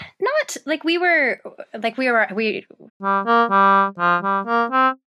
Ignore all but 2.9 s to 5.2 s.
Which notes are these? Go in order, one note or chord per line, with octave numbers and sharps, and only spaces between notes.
G3
A#3
G3
F3
G3
A#3
C4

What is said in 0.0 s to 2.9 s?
not like we were like we were we